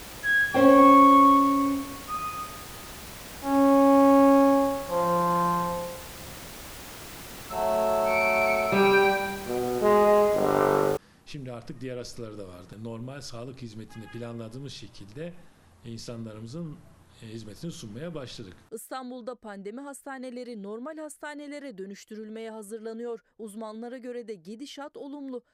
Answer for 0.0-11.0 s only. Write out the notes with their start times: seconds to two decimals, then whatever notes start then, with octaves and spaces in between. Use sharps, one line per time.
0.24 G#6
0.54 C#4 C5 G5 C#6
2.09 D#6
3.42 C#4
4.89 F3
7.50 F#3 A3 E6
8.08 C#7 D7
8.72 G3 G5
9.46 B2
9.82 G#3
10.33 G1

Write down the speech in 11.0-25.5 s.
Şimdi artık diğer hastaları da vardı. Normal sağlık hizmetini planladığımız şekilde insanlarımızın hizmetini sunmaya başladık. İstanbul'da pandemi hastaneleri normal hastanelere dönüştürülmeye hazırlanıyor. Uzmanlara göre de gidişat olumlu.